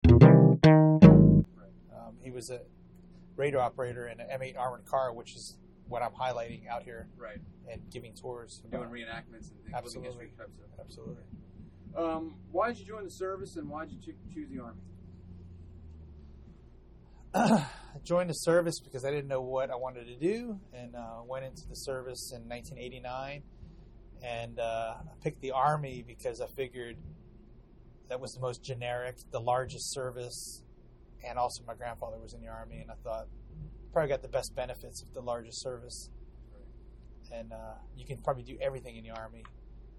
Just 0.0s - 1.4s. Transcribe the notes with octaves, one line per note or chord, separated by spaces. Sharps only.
E2 A#2
C3 D#3 E3 G3
D#3
G1 D#3 F#3 G#3